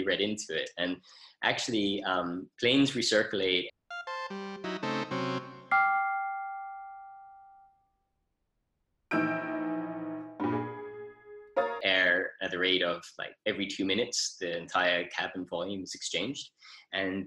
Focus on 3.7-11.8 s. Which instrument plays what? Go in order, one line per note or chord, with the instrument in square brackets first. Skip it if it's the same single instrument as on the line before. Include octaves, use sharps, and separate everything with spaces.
[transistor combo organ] F5
C5 A5
G3
F#3 D#4 E4
C#3 A3 C4 D#4 A4
C3 F#3 C4 C#4
[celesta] G5 D6 F6 C7
[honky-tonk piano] A#1 E3 D#4 E6 G6 D7
G2 A#2
G#4
A#4 C#5 F5 A#5 D#6 A6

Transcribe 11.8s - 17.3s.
air at the rate of like every two minutes. The entire cabin volume is exchanged, and